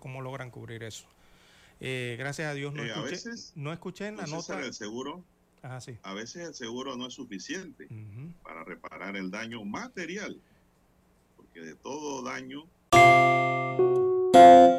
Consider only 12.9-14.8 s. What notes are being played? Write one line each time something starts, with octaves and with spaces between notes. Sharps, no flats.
C3 F4 G#5 D6 C7
F#4
F3 C4 C5 F5